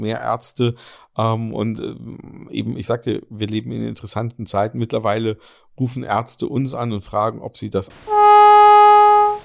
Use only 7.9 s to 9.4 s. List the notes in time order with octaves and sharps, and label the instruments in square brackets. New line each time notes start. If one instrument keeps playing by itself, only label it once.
[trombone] G#4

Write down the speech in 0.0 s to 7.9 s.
mehr Ärzte ähm, und äh, eben, ich sagte, wir leben in interessanten Zeiten. Mittlerweile rufen Ärzte uns an und fragen, ob sie das